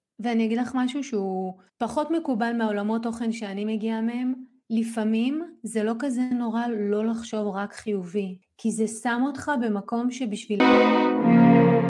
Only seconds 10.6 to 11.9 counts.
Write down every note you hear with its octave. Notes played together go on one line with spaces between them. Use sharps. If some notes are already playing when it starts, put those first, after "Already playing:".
Already playing: A3 C4 D#4 F#4 B4
C#3 F3 A#3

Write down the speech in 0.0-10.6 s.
ואני אגיד לך משהו שהוא פחות מקובל מהעולמות תוכן שאני מגיעה מהם, לפעמים זה לא כזה נורא לא לחשוב רק חיובי, כי זה שם אותך במקום שבשביל